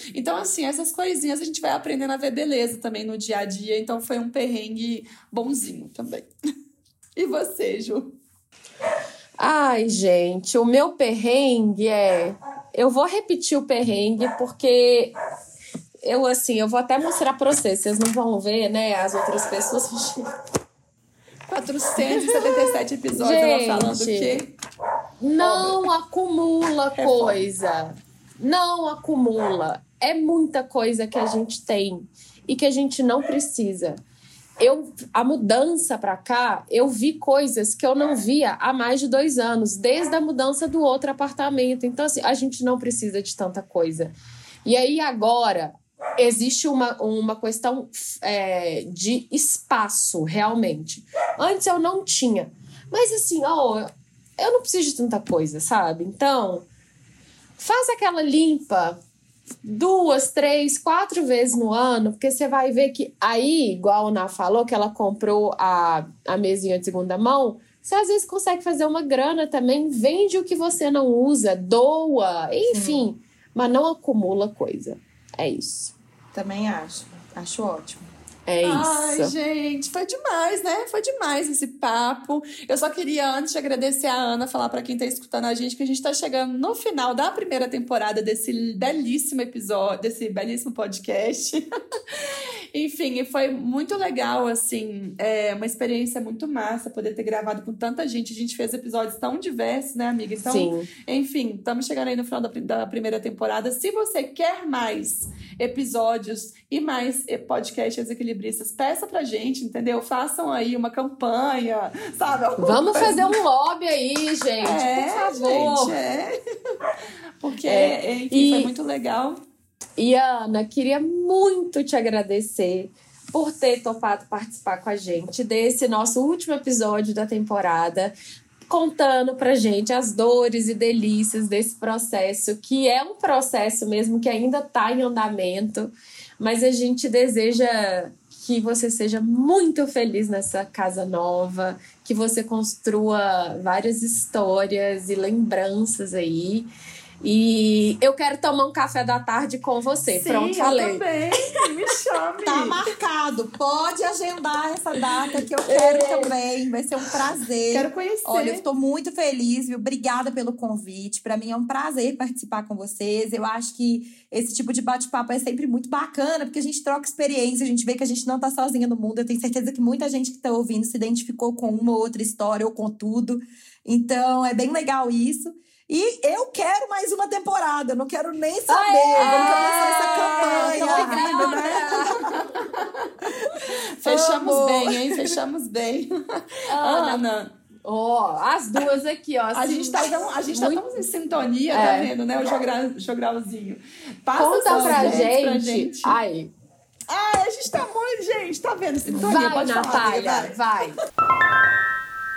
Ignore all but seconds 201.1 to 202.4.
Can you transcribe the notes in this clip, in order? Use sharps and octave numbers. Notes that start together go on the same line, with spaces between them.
E6
C6
A6
G6
A#6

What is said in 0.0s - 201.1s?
Então, assim, essas coisinhas a gente vai aprendendo a ver beleza também no dia a dia. Então, foi um perrengue bonzinho também. e você, Ju? Ai, gente, o meu perrengue é. Eu vou repetir o perrengue porque eu assim, eu vou até mostrar pra vocês, vocês não vão ver, né? As outras pessoas. 477 episódios Gente, ela falando que. Não acumula é coisa. Não acumula. É muita coisa que a gente tem e que a gente não precisa. Eu, a mudança para cá, eu vi coisas que eu não via há mais de dois anos, desde a mudança do outro apartamento. Então, assim, a gente não precisa de tanta coisa. E aí, agora, existe uma, uma questão é, de espaço, realmente. Antes eu não tinha. Mas assim, ó, eu não preciso de tanta coisa, sabe? Então, faz aquela limpa duas, três, quatro vezes no ano, porque você vai ver que aí, igual a Ana falou, que ela comprou a, a mesinha de segunda mão, você às vezes consegue fazer uma grana também, vende o que você não usa, doa, enfim, Sim. mas não acumula coisa. É isso. Também acho. Acho ótimo. É isso. Ai, gente, foi demais, né? Foi demais esse papo. Eu só queria, antes de agradecer a Ana, falar para quem tá escutando a gente que a gente tá chegando no final da primeira temporada desse belíssimo episódio, desse belíssimo podcast. Enfim, e foi muito legal, assim, é uma experiência muito massa poder ter gravado com tanta gente. A gente fez episódios tão diversos, né, amiga? Então, Sim. enfim, estamos chegando aí no final da, da primeira temporada. Se você quer mais episódios e mais podcasts equilibristas, peça pra gente, entendeu? Façam aí uma campanha, sabe? Vamos coisa. fazer um lobby aí, gente, é, por favor. Gente, é. Porque, é. enfim, e... foi muito legal. E Ana, queria muito te agradecer por ter topado participar com a gente desse nosso último episódio da temporada, contando pra gente as dores e delícias desse processo, que é um processo mesmo que ainda está em andamento, mas a gente deseja que você seja muito feliz nessa casa nova, que você construa várias histórias e lembranças aí. E eu quero tomar um café da tarde com você. Sim, Pronto, falei. Eu também. Me chame. tá marcado. Pode agendar essa data que eu quero é. também. Vai ser um prazer. Quero conhecer. Olha, eu estou muito feliz, viu? Obrigada pelo convite. Para mim é um prazer participar com vocês. Eu acho que esse tipo de bate-papo é sempre muito bacana, porque a gente troca experiência, a gente vê que a gente não tá sozinha no mundo. Eu tenho certeza que muita gente que tá ouvindo se identificou com uma ou outra história ou com tudo. Então, é bem legal isso. E eu quero mais uma temporada, eu não quero nem saber. Aê! Vamos começar essa campanha. Né? Fechamos bem, hein? Fechamos bem. Ana. Ana. Ó, oh, as duas aqui, ó. Assim, a gente tá, tão, a gente tá muito... tá tão em sintonia, tá é. tá vendo, né? O jogra, jogralzinho. Passa Conta pra gente. pra gente. Ai. Ah, a gente tá muito, gente, tá vendo? Sintonia, vai, Natália, falar, vai,